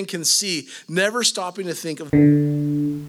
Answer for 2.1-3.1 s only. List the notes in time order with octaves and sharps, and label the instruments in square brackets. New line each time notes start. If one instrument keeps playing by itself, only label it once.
[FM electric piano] D3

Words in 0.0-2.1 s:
can see, never stopping to think of